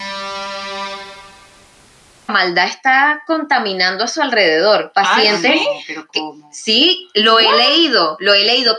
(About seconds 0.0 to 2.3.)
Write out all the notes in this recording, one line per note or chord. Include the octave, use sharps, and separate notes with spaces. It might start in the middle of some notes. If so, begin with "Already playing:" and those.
Already playing: G3